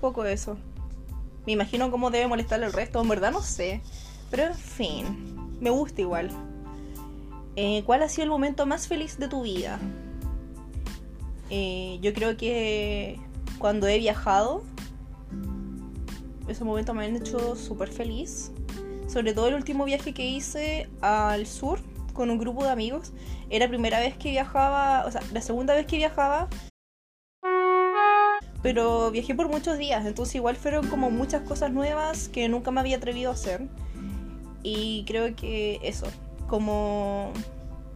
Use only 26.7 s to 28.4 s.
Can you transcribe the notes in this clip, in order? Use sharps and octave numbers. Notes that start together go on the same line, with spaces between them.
F#4
G#4